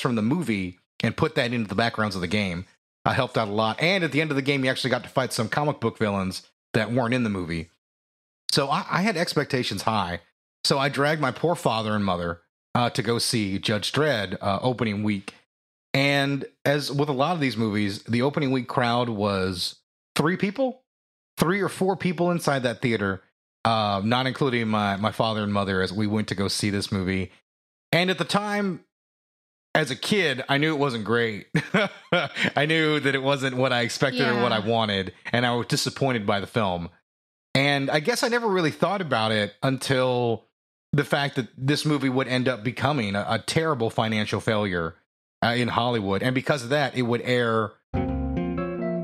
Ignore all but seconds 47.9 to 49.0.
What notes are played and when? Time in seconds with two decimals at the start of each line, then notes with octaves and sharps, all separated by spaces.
47.94 C#2 F#2 F#3 A#3 C4
48.08 C#2
48.37 F3
48.58 F3 C#5 E6
48.79 A#3 E5